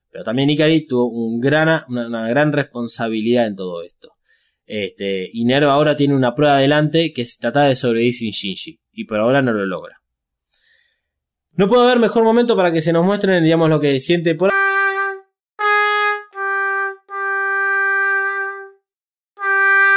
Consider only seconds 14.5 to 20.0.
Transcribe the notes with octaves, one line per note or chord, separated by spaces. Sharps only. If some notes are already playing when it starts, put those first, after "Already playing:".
Already playing: G4
G#4
G4
G4
G4